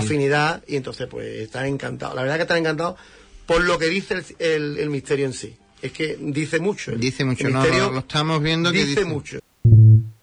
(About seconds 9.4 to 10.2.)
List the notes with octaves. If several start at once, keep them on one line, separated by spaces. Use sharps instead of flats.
A#2
A2